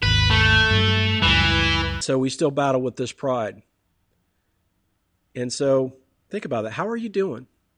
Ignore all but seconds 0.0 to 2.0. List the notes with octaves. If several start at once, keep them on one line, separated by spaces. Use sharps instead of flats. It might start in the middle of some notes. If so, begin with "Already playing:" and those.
G#1 D#2 B4
A3
G2 F#3
C#2 F#2 E3 G3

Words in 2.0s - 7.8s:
so we still battle with this pride. And so think about it. How are you doing?